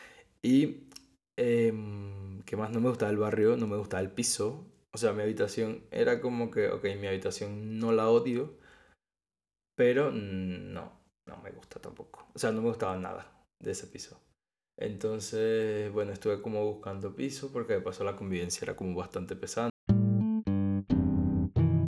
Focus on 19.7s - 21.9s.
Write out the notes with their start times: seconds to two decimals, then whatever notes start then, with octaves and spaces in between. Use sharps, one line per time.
19.89 A2 G3
20.21 A3
20.47 G2
20.90 F1 E2 G2 C4
21.56 F#2 B2 D#3 E3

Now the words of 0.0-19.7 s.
Y, eh, ¿qué más? No me gustaba el barrio, no me gustaba el piso. O sea, mi habitación era como que, ok, mi habitación no la odio, pero no, no me gusta tampoco. O sea, no me gustaba nada de ese piso. Entonces, bueno, estuve como buscando piso porque de paso la convivencia era como bastante pesada.